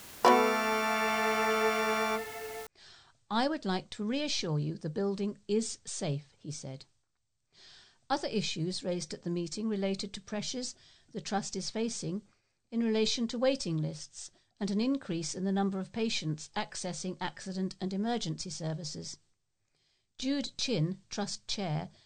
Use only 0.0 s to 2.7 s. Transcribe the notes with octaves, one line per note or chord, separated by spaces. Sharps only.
A3 B3 F#4 A4 B4 F5 D6 F6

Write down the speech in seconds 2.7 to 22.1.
I would like to reassure you the building is safe, he said. Other issues raised at the meeting related to pressures the Trust is facing in relation to waiting lists and an increase in the number of patients accessing accident and emergency services. Jude Chin, Trust Chair,